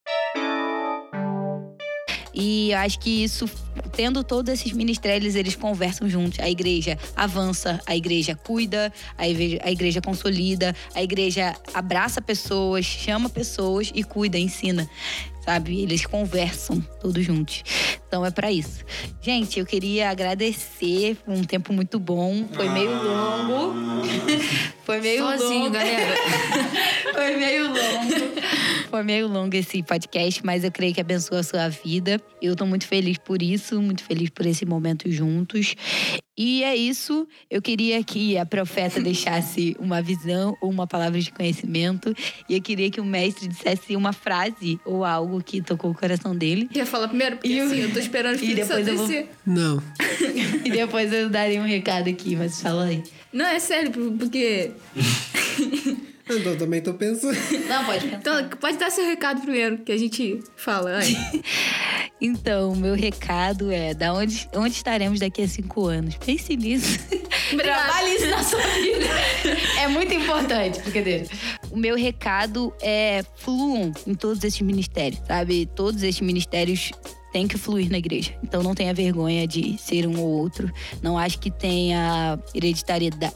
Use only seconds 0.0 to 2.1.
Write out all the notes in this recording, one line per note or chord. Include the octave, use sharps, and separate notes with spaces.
D5 E5 A#5 E6
C#4 D4 E4 A4 D#5 D6
D3 G3
D5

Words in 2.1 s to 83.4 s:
E acho que isso, tendo todos esses ministérios, eles conversam juntos. A igreja avança, a igreja cuida, a igreja, a igreja consolida, a igreja abraça pessoas, chama pessoas e cuida, ensina sabe? Eles conversam todos juntos. Então é pra isso. Gente, eu queria agradecer. Foi um tempo muito bom. Foi meio longo. Foi meio Sozinho, longo. galera. Foi meio longo. Foi meio longo esse podcast, mas eu creio que abençoa a sua vida. Eu tô muito feliz por isso, muito feliz por esse momento juntos. E é isso. Eu queria que a profeta deixasse uma visão ou uma palavra de conhecimento. E eu queria que o mestre dissesse uma frase ou algo que tocou o coração dele. Quer falar primeiro? Porque E assim, eu tô esperando o e depois eu vou-. Não. E depois eu daria um recado aqui, mas fala aí. Não, é sério, porque. Então, também tô pensando. Não, pode pensar. Então, pode dar seu recado primeiro, que a gente fala. Então, meu recado é: da onde, onde estaremos daqui a cinco anos? Pense nisso. Trabalhe isso na sua vida. É muito importante, brincadeira. O meu recado é fluam em todos esses ministérios, sabe? Todos esses ministérios têm que fluir na igreja. Então não tenha vergonha de ser um ou outro. Não acho que tenha hereditariedade.